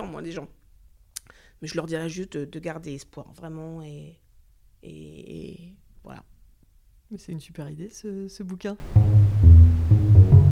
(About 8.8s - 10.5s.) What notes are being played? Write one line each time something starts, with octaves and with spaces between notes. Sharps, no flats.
G#2
E2
G#2
F#2
C#3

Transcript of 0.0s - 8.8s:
Moi, les gens. Mais je leur dirais juste de, garder espoir, vraiment. Et, et, voilà. C'est une super idée, ce, ce, bouquin.